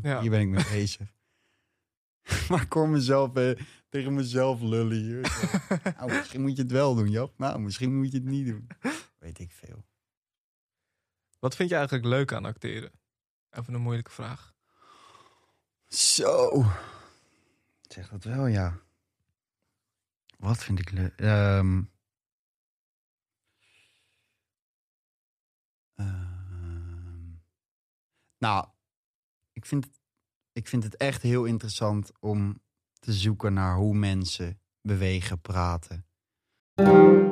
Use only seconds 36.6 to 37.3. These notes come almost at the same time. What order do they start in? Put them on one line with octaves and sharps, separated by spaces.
G3 F4 D#3 F3